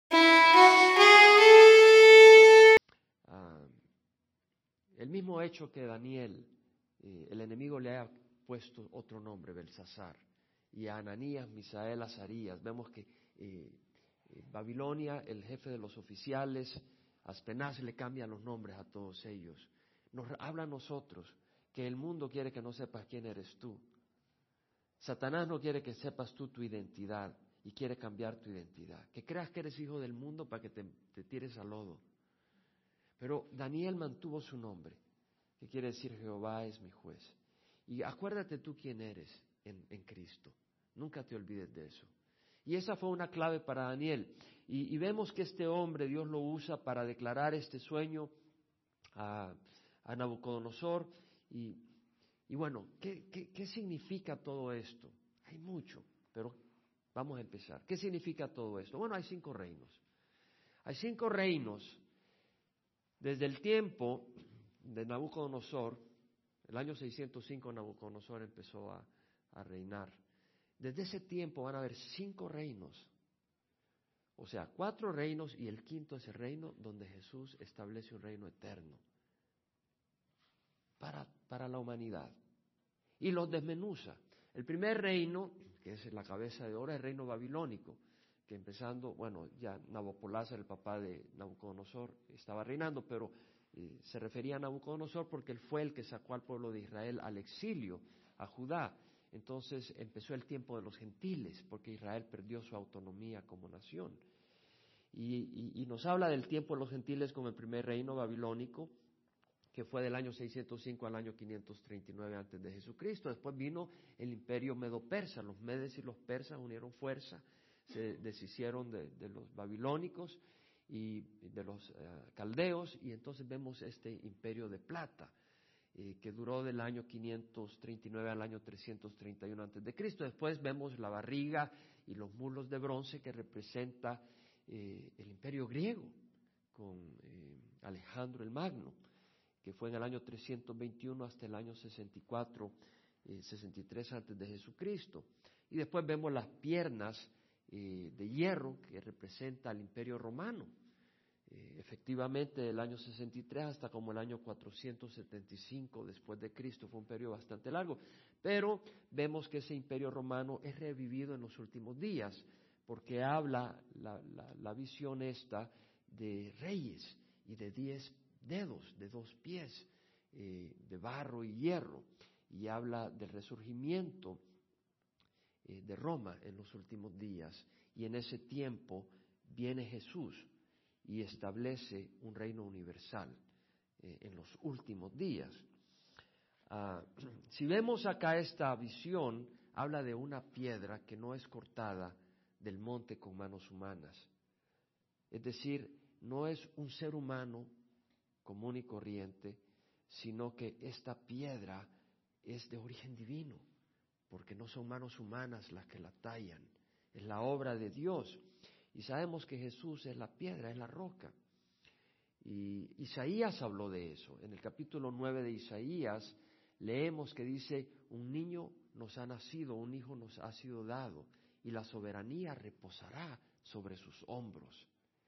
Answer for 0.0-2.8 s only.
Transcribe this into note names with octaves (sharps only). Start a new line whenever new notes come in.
E4
F#4
G#4
A4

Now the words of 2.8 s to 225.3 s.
Ah, el mismo hecho que Daniel, eh, el enemigo le ha puesto otro nombre, Belsasar y a Ananías, Misael, Azarías. Vemos que eh, eh, Babilonia, el jefe de los oficiales, Aspenaz le cambia los nombres a todos ellos. Nos habla a nosotros que el mundo quiere que no sepas quién eres tú. Satanás no quiere que sepas tú tu identidad y quiere cambiar tu identidad. Que creas que eres hijo del mundo para que te, tires al lodo. Pero Daniel mantuvo su nombre, que quiere decir Jehová es mi juez. Y acuérdate tú quién eres en Cristo. Nunca te olvides de eso. Y esa fue una clave para Daniel. Y, vemos que este hombre Dios lo usa para declarar este sueño a, Nabucodonosor. Y, bueno, ¿qué, ¿qué, significa todo esto? Hay mucho, pero vamos a empezar. ¿Qué significa todo esto? Bueno, hay cinco reinos. Hay cinco reinos desde el tiempo de Nabucodonosor. El año 605 Nabucodonosor empezó a reinar. Desde ese tiempo van a haber cinco reinos. O sea, cuatro reinos y el quinto es el reino donde Jesús establece un reino eterno para, para la humanidad. Y los desmenuza. El primer reino, que es la cabeza de oro, es el reino babilónico, que empezando, bueno, ya Nabopolassar, el papá de Nabucodonosor, estaba reinando, pero eh, se refería a Nabucodonosor porque él fue el que sacó al pueblo de Israel al exilio, a Judá entonces empezó el tiempo de los gentiles, porque Israel perdió su autonomía como nación. Y, nos habla del tiempo de los gentiles como el primer reino babilónico, que fue del año 605 al año 539 antes de Jesucristo. Después vino el imperio medo-persa. Los medes y los persas unieron fuerza, se deshicieron de, los babilónicos y de los eh, caldeos, y entonces vemos este imperio de plata eh, que duró del año 539 al año 331 antes de Cristo. Después vemos la barriga y los mulos de bronce que representa eh, el imperio griego con eh, Alejandro el Magno, que fue en el año 321 hasta el año 64, 63 antes de Jesucristo. Y después vemos las piernas de hierro que representa al imperio romano efectivamente del año 63 hasta como el año 475 después de Cristo, fue un periodo bastante largo, pero vemos que ese imperio romano es revivido en los últimos días, porque habla la, visión esta de reyes y de diez dedos, de dos pies, eh, de barro y hierro, y habla del resurgimiento eh, de Roma en los últimos días, y en ese tiempo viene Jesús y establece un reino universal eh, en los últimos días. Ah, si vemos acá esta visión, habla de una piedra que no es cortada del monte con manos humanas. Es decir, no es un ser humano común y corriente, sino que esta piedra es de origen divino, porque no son manos humanas las que la tallan, es la obra de Dios. Y sabemos que Jesús es la piedra, es la roca. Y Isaías habló de eso. En el capítulo 9 de Isaías leemos que dice, un niño nos ha nacido, un hijo nos ha sido dado, y la soberanía reposará sobre sus hombros.